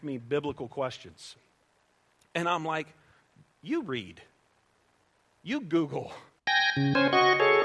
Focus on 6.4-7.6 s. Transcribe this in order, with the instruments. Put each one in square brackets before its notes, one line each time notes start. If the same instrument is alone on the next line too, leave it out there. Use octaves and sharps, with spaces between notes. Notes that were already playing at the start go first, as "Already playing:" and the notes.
[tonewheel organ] G5 G#5 A#6
C#3
C#4 C5 G#5
F#4 D#5 C#6
G#4 A4 C#5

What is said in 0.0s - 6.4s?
me biblical questions. And I'm like, you read, you Google,